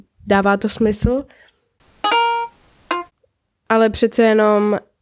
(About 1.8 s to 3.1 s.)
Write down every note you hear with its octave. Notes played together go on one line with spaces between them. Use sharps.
G#4
A#4
F4